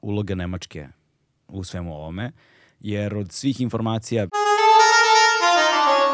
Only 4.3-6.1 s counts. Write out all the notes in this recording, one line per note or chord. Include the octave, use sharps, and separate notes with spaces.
G#4
G#4
A4
A4
A#4
A#4
A4
A#4
F4
D#4
D4
C#4